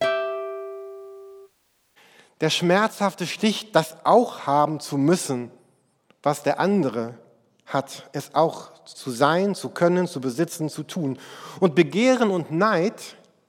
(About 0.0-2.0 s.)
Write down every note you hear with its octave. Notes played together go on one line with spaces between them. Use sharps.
G4 E5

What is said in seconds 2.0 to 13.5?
Der schmerzhafte Stich, das auch haben zu müssen, was der andere hat, es auch zu sein, zu können, zu besitzen, zu tun. Und Begehren und Neid,